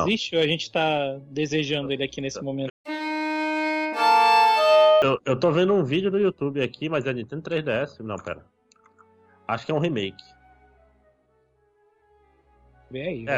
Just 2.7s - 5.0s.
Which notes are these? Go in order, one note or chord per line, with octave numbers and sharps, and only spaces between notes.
D#4
A#3 A4 A5
D#5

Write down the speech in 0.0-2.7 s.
Existe ou a gente tá desejando ele aqui nesse momento?